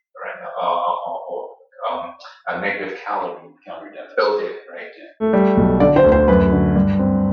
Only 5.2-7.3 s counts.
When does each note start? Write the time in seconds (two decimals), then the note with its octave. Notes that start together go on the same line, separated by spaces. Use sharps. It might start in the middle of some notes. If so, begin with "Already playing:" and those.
Already playing: A3
5.33 G3
5.57 B1
5.80 D3 D5
5.96 C5
6.05 D2
6.12 C5
6.28 F#2 B4
6.52 D3
6.76 G2
6.99 C4